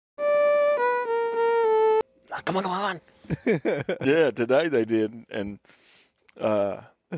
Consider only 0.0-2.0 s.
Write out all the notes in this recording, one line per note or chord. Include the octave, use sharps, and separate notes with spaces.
D5
B4
A#4
A#4
A4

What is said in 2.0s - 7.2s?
Come on, come on!" yeah. Today they did, and uh,